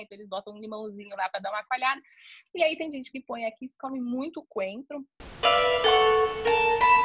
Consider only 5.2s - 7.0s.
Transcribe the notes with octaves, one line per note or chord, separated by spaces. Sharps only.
B4 D5 E5 F5
A4 F#5 C#6
A#4 A5
A5 B5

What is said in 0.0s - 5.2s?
Então eles botam um limãozinho lá para dar uma coalhada. E aí tem gente que põe aqui, se come muito coentro.